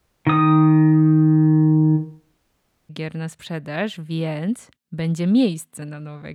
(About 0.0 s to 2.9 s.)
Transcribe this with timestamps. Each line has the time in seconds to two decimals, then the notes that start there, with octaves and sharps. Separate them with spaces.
0.27 D#3 D#6